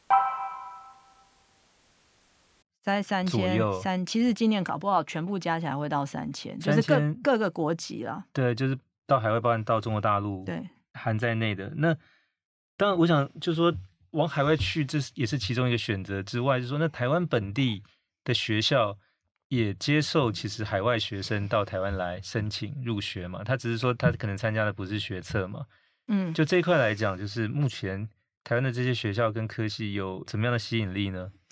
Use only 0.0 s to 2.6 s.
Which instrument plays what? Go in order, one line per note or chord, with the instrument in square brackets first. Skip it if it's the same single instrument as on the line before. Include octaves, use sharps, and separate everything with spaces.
[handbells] G5 B5 C6 E6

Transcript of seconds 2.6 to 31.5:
在三千三，其实今年搞不好全部加起来会到三千，就是各各个国籍了。对，就是到海外，包含到中国大陆，对，含在内的。那当然，我想就是说，往海外去，这也是其中一个选择之外，就是说，那台湾本地的学校也接受其实海外学生到台湾来申请入学嘛？他只是说他可能参加的不是学测嘛？嗯，就这一块来讲，就是目前。台湾的这些学校跟科系有怎么样的吸引力呢？